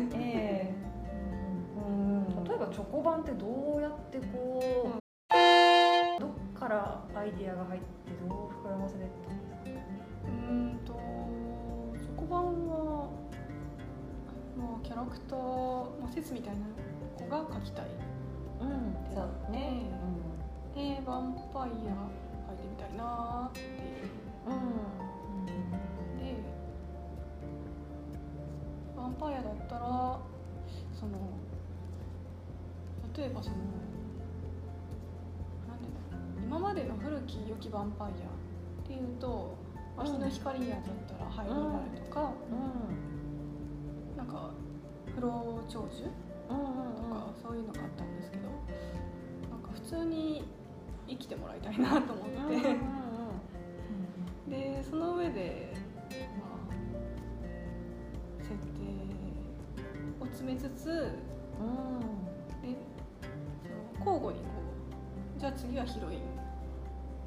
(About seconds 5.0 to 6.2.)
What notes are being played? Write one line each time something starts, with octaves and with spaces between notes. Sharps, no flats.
F4 B4 A5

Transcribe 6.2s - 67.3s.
どっからアイディアが入ってどう膨らませてったんですか？うーんとチョコバンは、まあ、キャラクター、まあ、説みたいな子が描きたい。うんそうねでヴァンパイア描いてみたいなっていう。うん。でヴァンパイアだったらその例えばそのなんていうんだろう。今までの古き良きヴァンパイアっていうと、まあ、日の光やだったら灰になるとか、なんか不老長寿うんうんとか、そういうのがあったんですけどなんか普通に生きてもらいたいなと思って、うんうんでその上で、まあ、設定を詰めつつでその交互にこうじゃあ次はヒロイン。